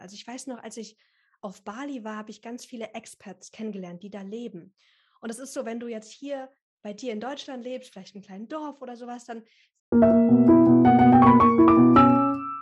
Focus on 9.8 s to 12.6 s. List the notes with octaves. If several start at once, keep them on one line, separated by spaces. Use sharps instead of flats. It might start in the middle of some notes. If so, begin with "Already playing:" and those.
A#3
E5
A#3
B2
E4
B2
A#3 F#5
B2 F#5
G5
A#3 B5 C#6
A#3 C#6
E4
D6
B2
C#4 E6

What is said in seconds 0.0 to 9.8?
Also ich weiß noch, als ich auf Bali war, habe ich ganz viele Experts kennengelernt, die da leben. Und es ist so, wenn du jetzt hier bei dir in Deutschland lebst, vielleicht in einem kleinen Dorf oder sowas, dann